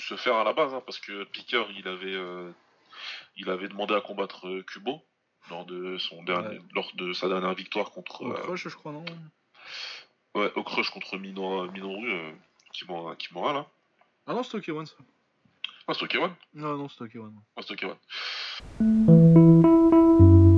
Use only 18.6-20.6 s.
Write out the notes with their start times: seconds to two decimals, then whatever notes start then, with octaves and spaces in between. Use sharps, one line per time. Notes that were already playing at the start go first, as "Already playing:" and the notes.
18.80 A3
19.08 E3
19.36 E4
19.64 E4
19.92 E4
20.19 F#2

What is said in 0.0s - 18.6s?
se faire à la base, hein, parce que Picker, il avait, euh, il avait demandé à combattre euh, Kubo lors de son dernier, lors de sa dernière victoire contre. Au euh, crush, je crois, non Ouais, au crush contre Minoru, Minoru Kimura, Kimura, là. Ah non, c'était Okewan, ça. Ah, c'était Okewan Non, non, c'était Okewan. Ah, Okewan.